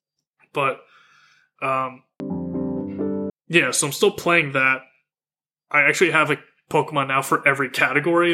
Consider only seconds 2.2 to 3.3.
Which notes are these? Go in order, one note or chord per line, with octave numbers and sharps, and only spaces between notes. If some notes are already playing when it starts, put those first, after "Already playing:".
Already playing: D3 G3 C4
F2
D3 G3 C4
G2
G3 D4 A4